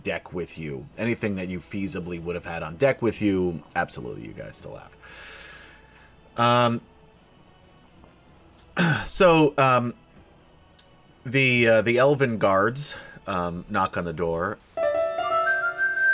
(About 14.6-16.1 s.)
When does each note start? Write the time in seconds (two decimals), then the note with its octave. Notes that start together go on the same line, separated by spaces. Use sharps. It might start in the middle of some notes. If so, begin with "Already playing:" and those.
14.77 E5
14.83 D5
14.94 E5
15.18 F5
15.24 D6
15.30 E5 E6
15.46 G6
15.62 F6
15.79 G6
15.96 G6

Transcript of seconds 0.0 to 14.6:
deck with you. Anything that you feasibly would have had on deck with you, absolutely, you guys still have. Um. So, um, the uh, the elven guards um, knock on the door